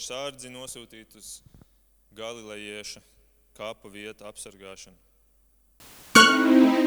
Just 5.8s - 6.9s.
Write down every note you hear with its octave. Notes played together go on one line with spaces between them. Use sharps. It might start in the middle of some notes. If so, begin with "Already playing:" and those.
A3 C4 D#4 E4 C#6 F6 F#6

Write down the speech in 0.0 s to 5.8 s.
sārdzi nosūtīt uz Galilejieša kapa vietu apsargāšanu.